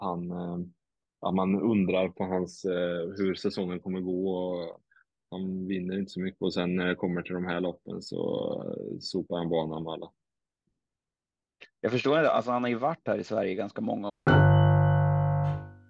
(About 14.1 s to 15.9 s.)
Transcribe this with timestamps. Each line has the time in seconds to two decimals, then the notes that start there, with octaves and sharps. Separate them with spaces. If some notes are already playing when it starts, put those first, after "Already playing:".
14.27 G1 F#6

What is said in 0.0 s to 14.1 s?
han eh, att man undrar på hans eh, hur säsongen kommer gå och han vinner inte så mycket och sen när det kommer till de här loppen så eh, sopar han banan med alla. Jag förstår inte, alltså han har ju varit här i Sverige ganska många